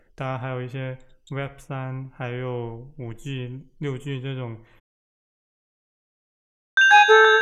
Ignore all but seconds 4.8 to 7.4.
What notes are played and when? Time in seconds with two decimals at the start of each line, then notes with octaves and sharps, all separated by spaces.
6.77 G6 F7
6.91 G#5 G#6
7.08 A4
7.25 G6